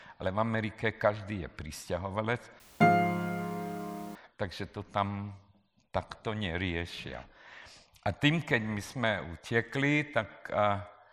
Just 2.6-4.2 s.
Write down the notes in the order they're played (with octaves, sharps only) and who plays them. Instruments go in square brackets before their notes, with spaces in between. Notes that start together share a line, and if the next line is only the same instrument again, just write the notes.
[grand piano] G#2 F3 F5